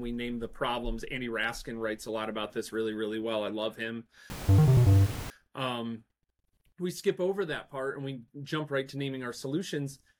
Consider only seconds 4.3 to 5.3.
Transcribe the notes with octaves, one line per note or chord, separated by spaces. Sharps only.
G2
D#3
C3
B2
G2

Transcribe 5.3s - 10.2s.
Um, we skip over that part and we jump right to naming our solutions,